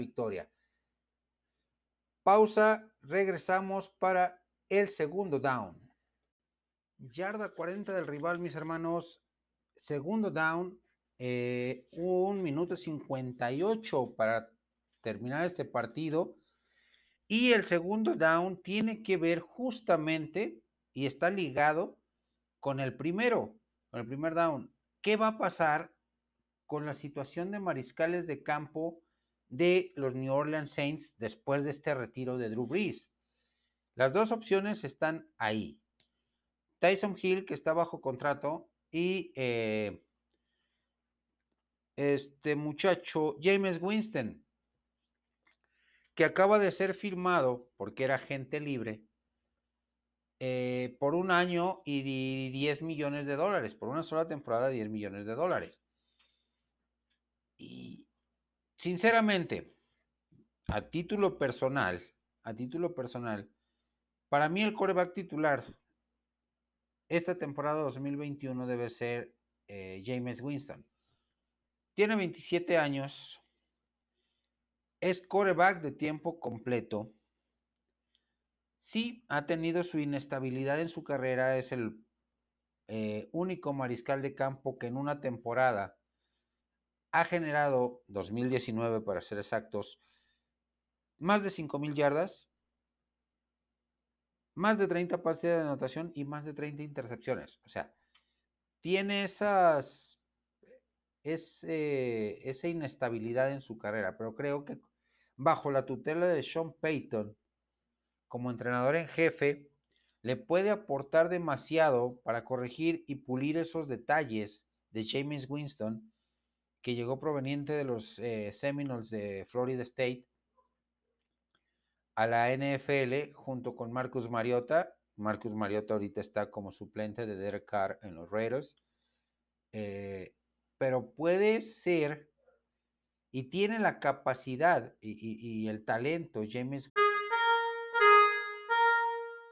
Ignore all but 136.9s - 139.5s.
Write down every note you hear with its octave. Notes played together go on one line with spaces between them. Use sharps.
G#4
A#4
A#4
G#4
A#4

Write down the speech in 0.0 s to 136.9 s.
victoria. Pausa, regresamos para el segundo down. Yarda 40 del rival, mis hermanos. Segundo down, eh, un minuto 58 para terminar este partido. Y el segundo down tiene que ver justamente y está ligado con el primero, con el primer down. ¿Qué va a pasar con la situación de mariscales de campo de los New Orleans Saints después de este retiro de Drew Brees? Las dos opciones están ahí. Tyson Hill, que está bajo contrato, y eh, este muchacho, James Winston, que acaba de ser firmado, porque era gente libre, eh, por un año y 10 millones de dólares, por una sola temporada 10 millones de dólares. Sinceramente, a título personal, a título personal, para mí el coreback titular esta temporada 2021 debe ser eh, James Winston. Tiene 27 años, es coreback de tiempo completo. Sí, ha tenido su inestabilidad en su carrera, es el eh, único mariscal de campo que en una temporada ha generado, 2019 para ser exactos, más de 5.000 yardas, más de 30 pases de anotación y más de 30 intercepciones. O sea, tiene esas, esa inestabilidad en su carrera, pero creo que bajo la tutela de Sean Payton, como entrenador en jefe, le puede aportar demasiado para corregir y pulir esos detalles de James Winston, que llegó proveniente de los eh, Seminoles de Florida State a la NFL junto con Marcus Mariota. Marcus Mariota ahorita está como suplente de Derek Carr en los Raiders. Eh, pero puede ser y tiene la capacidad y, el talento James